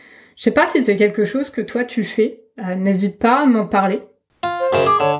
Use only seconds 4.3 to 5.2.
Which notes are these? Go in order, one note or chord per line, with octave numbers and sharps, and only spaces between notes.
F4
C5
F#2 C#3
G#4 D6
D3 C#5